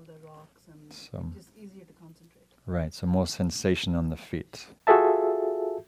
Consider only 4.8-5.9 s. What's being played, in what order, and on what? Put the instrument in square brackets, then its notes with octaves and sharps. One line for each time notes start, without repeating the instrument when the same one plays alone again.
[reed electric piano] F4 F#4 G#4 A4 E5 A5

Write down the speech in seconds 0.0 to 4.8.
so um, just easier to concentrate. Right, so more sensation on the feet.